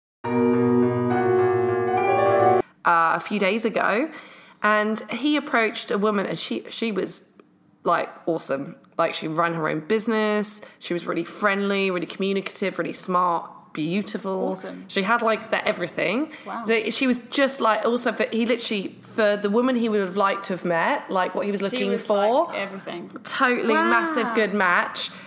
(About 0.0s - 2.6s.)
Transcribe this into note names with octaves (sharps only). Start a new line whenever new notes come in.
B2 A#4 A#5
B2
B2
A#2 F#4 F#5
A#2
A#2
F#5
A#2 G4 G5
C#5
D5
A#2 E5
F#4 F#5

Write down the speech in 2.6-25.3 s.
uh, a few days ago and he approached a woman and she, she was like awesome. Like she ran her own business. She was really friendly, really communicative, really smart, beautiful. Awesome. She had like that everything. Wow. So She was just like also for he literally for the woman he would have liked to have met, like what he was looking was for. like everything. totally Wow. massive good match.